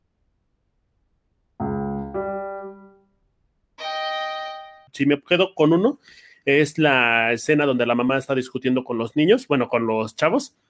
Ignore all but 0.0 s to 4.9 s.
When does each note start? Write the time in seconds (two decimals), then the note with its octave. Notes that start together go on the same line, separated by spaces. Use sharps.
1.60 C#2
2.14 G3
3.79 D#5 G5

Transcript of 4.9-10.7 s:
Si me quedo con uno, es la escena donde la mamá está discutiendo con los niños, bueno, con los chavos,